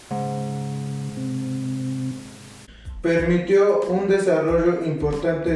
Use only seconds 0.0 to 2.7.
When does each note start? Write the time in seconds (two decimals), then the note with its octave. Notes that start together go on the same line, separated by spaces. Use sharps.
0.11 G#2 C#3
1.17 C3 C4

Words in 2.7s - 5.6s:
permitió un desarrollo importante